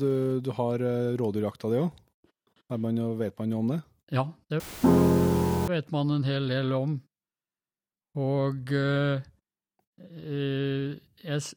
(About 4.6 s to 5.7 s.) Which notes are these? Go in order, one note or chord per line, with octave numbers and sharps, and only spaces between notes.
F1 F2 F3 G#3